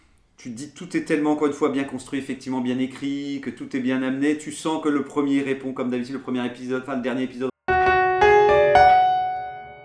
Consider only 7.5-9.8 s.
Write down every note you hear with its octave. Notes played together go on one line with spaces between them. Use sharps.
F#4
F#4
G#4
D5
F#5